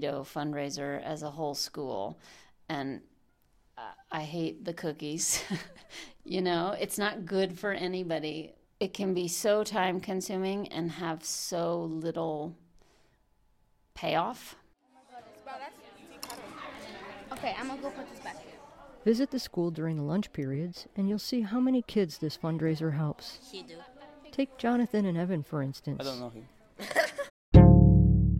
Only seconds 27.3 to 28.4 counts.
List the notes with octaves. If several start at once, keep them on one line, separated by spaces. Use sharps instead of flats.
C2 G#2 C#3 F3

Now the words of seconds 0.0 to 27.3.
dough fundraiser as a whole school. And I hate the cookies. you know, it's not good for anybody. It can be so time consuming and have so little payoff. Oh okay, I'm gonna go put this back. Visit the school during the lunch periods, and you'll see how many kids this fundraiser helps. Take Jonathan and Evan, for instance. I don't know him.